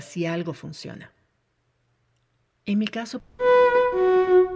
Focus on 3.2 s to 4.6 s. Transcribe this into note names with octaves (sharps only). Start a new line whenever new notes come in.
B4
F#4